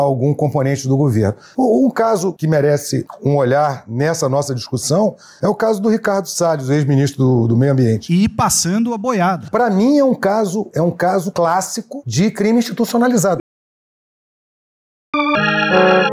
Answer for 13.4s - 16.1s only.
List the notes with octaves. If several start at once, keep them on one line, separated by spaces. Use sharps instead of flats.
D4 D6
D#3 G#3 D#5 G#5 F6
F#3 G#4 A4 C5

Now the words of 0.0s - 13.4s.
algum componente do governo. Um caso que merece um olhar nessa nossa discussão é o caso do Ricardo ex-ministro do, do, Meio Ambiente. E passando a boiada. Para mim é um caso é um caso clássico de crime institucionalizado.